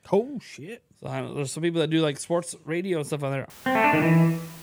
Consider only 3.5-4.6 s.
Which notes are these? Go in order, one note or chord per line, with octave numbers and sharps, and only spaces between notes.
C4
A3
D4
D#3
E3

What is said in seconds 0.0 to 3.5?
Oh shit. So I don't, there's some people that do like sports radio and stuff on there.